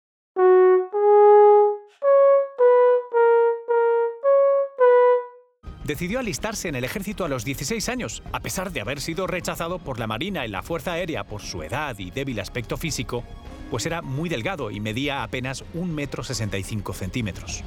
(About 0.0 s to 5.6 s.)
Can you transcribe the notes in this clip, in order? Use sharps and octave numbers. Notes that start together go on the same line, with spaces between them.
F#4
G#4
C#5
B4
A#4
A#4
C#5
B4